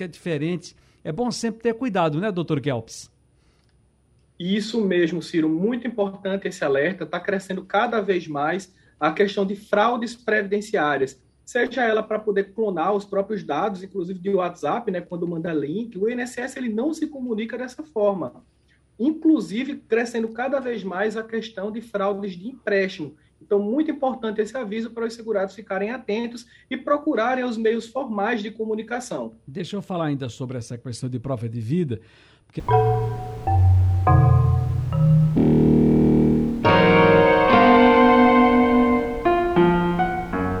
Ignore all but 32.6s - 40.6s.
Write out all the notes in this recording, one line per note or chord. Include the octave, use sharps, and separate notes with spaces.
A#2 A4 F#5
F#2
F2 B2 D3
D#3
D#1
G#2 E3 F#3 D#4 A#4 C5 C#5 F#5
A#3 B3 D4 C6
F4
F3
F#5
F#2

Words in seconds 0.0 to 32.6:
que é diferente. É bom sempre ter cuidado, né, doutor Kelps? Isso mesmo, Ciro, muito importante esse alerta, está crescendo cada vez mais a questão de fraudes previdenciárias, seja ela para poder clonar os próprios dados, inclusive de WhatsApp, né, quando manda link, o INSS ele não se comunica dessa forma. Inclusive, crescendo cada vez mais a questão de fraudes de empréstimo. Então, muito importante esse aviso para os segurados ficarem atentos e procurarem os meios formais de comunicação. Deixa eu falar ainda sobre essa questão de prova de vida, porque